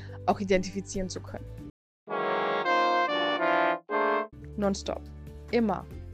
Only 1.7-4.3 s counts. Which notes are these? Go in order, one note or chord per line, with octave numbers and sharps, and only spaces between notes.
D#3 E3 F#3 G#3 A#3 C#4
A#3 C#4 D#4 F4 C5
G2 A#2 F3 D4 F#4 D5
E3 F3 D4 E4 F4
A3 A#3 D4 G#4 C5